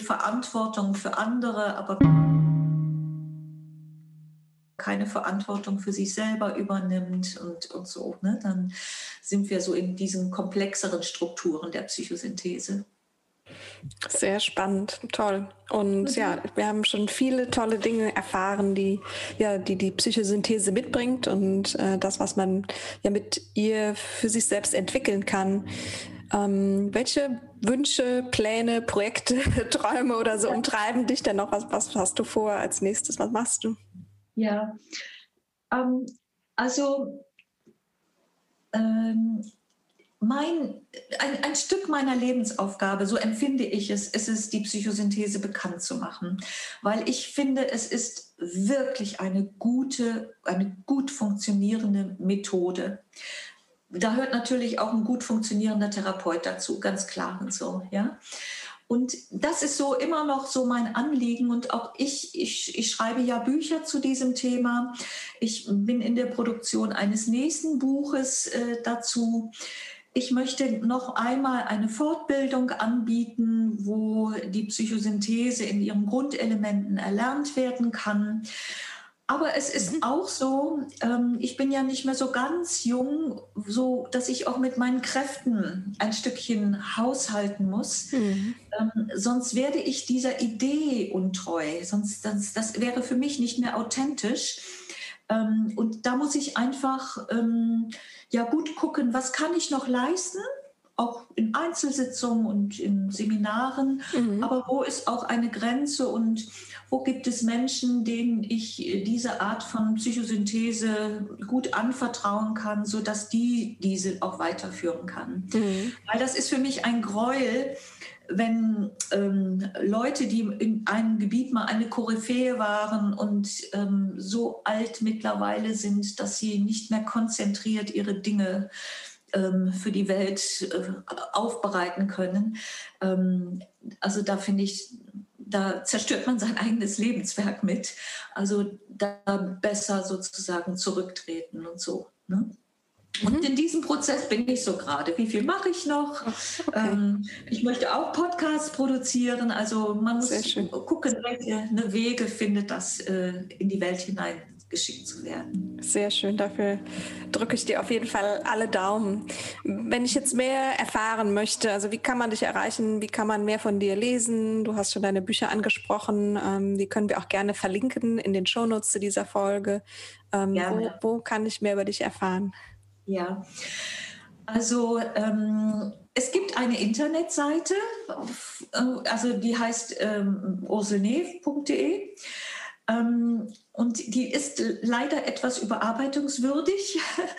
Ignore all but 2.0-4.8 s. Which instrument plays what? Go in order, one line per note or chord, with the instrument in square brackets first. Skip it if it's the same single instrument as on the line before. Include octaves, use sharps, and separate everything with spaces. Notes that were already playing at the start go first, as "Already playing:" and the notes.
[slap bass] D#3 C#4